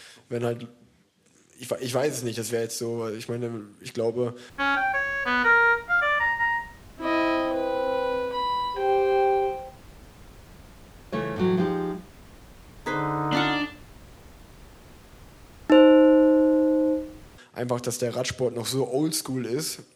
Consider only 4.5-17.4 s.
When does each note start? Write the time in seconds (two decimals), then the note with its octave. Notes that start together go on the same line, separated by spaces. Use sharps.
4.59 C#4
4.77 G5
4.94 C#5
5.26 B3
5.44 A#4
5.89 F5
6.02 D5
6.20 A#5
6.40 A#5
7.00 C4 E4 D#5
7.54 B4
8.33 B5
8.76 G4 C5 G5
11.12 C#3 E3 A3 F4 C#5
11.36 A2 E3 F#3
11.57 F3 G#3 D#4 G4
12.86 D3 D#4 G#4 B4 C5
13.33 C#4 D4 F4 F#5
15.70 D#4 C5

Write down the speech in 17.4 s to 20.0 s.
einfach, dass der Radsport noch so oldschool ist